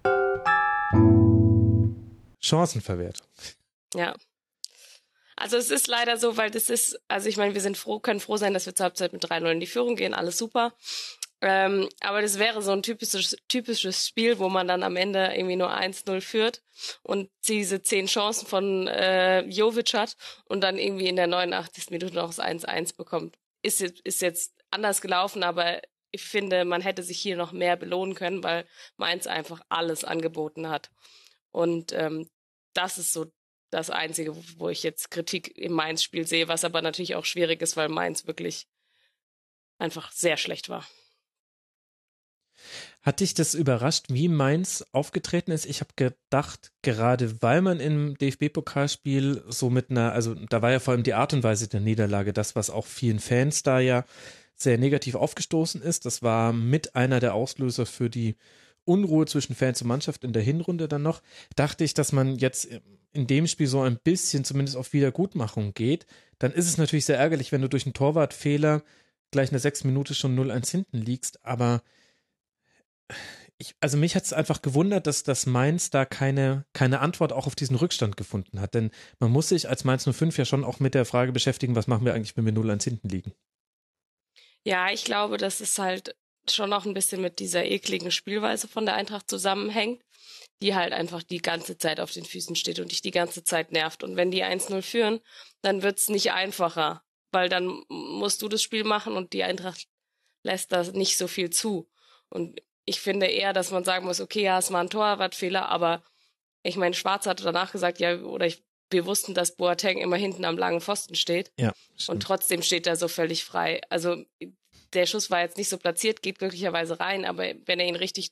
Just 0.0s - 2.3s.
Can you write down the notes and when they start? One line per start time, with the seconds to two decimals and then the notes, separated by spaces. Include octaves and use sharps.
0.05 G4 C5 F#5 F6
0.46 G#5 D6 E6 G#6 A6
0.93 F#2 A2 B3 E4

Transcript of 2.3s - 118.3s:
Chancenverwertung. Ja. Also es ist leider so, weil das ist, also ich meine, wir sind froh, können froh sein, dass wir zur Halbzeit mit 3-0 in die Führung gehen, alles super. Ähm, aber das wäre so ein typisches, typisches Spiel, wo man dann am Ende irgendwie nur 1-0 führt und diese zehn Chancen von äh, Jovic hat und dann irgendwie in der 89. Minute noch das 1-1 bekommt. Ist, jetzt- ist jetzt anders gelaufen, aber ich finde, man hätte sich hier noch mehr belohnen können, weil Mainz einfach alles angeboten hat. Und ähm, das ist so das Einzige, wo- wo ich jetzt Kritik im Mainz-Spiel sehe, was aber natürlich auch schwierig ist, weil Mainz wirklich einfach sehr schlecht war. Hat dich das überrascht, wie Mainz aufgetreten ist? Ich habe gedacht, gerade weil man im DFB-Pokalspiel so mit einer, also da war ja vor allem die Art und Weise der Niederlage das, was auch vielen Fans da ja sehr negativ aufgestoßen ist. Das war mit einer der Auslöser für die Unruhe zwischen Fans und Mannschaft in der Hinrunde dann noch. Dachte ich, dass man jetzt in dem Spiel so ein bisschen zumindest auf Wiedergutmachung geht. Dann ist es natürlich sehr ärgerlich, wenn du durch einen Torwartfehler gleich eine sechs Minute schon 0-1 hinten liegst, aber ich, also mich hat es einfach gewundert, dass das Mainz da keine, keine Antwort auch auf diesen Rückstand gefunden hat. Denn man muss sich als Mainz 05 ja schon auch mit der Frage beschäftigen, was machen wir eigentlich, wenn wir 0-1 hinten liegen. Ja, ich glaube, dass es halt schon noch ein bisschen mit dieser ekligen Spielweise von der Eintracht zusammenhängt, die halt einfach die ganze Zeit auf den Füßen steht und dich die ganze Zeit nervt. Und wenn die 1-0 führen, dann wird's nicht einfacher, weil dann musst du das Spiel machen und die Eintracht lässt da nicht so viel zu. Und ich finde eher, dass man sagen muss, okay, ja, es war ein Torwartfehler, aber ich meine, Schwarz hatte danach gesagt, ja, oder ich, wir wussten, dass Boateng immer hinten am langen Pfosten steht. Ja. Stimmt. Und trotzdem steht er so völlig frei. Also der Schuss war jetzt nicht so platziert, geht glücklicherweise rein, aber wenn er ihn richtig